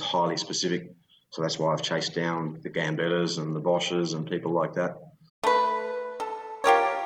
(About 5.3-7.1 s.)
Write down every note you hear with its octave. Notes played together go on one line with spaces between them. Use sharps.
A3 B4
A4
F4 G4 A#4 C#5